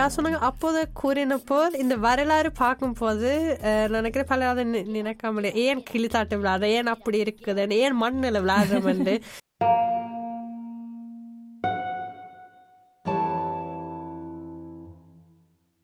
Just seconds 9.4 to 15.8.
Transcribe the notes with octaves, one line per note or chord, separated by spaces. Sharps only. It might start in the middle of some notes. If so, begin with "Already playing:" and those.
A#3
F#5
F2 E3 E4 G4 C#5 A5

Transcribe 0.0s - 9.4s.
யா சொன்னாங்க அப்போது கூறினப்போ இந்த வரலாறு பார்க்கும்போது நினைக்கிறேன் பல அதை நினைக்காமலே. ஏன் கிளித்தாட்டு விளையாடுற ஏன் அப்படி இருக்குது? ஏன் மண்ணில் விளையாடுறோம்னு